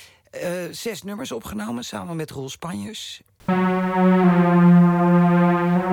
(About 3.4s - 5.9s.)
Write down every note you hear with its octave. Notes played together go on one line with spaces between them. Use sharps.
F#3
F3
F#3